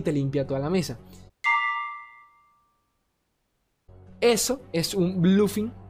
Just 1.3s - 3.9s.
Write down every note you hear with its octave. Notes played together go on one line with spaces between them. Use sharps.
A#5 D6 B6 C7